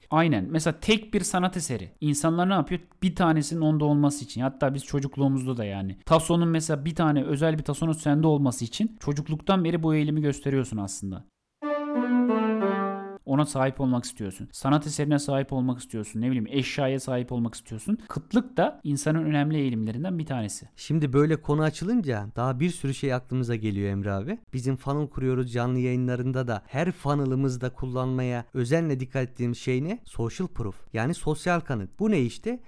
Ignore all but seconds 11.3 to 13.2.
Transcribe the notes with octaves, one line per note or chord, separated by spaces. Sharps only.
D4
B3
A3
G3